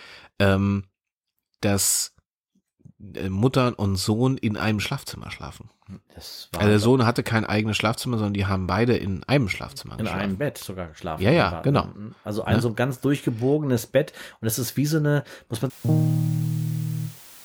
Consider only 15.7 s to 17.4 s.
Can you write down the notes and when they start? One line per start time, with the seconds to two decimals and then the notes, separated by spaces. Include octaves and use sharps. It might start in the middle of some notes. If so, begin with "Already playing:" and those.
15.85 A#2 D#3